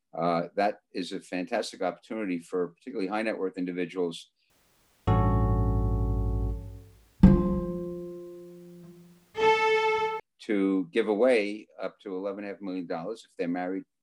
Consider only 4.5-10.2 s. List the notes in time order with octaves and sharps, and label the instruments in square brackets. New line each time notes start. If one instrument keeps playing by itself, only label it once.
[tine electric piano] A1 G2 C#4 F#4 A4
[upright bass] F3 F4
[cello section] A4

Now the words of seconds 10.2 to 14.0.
to give away up to $11.5 million if they're married,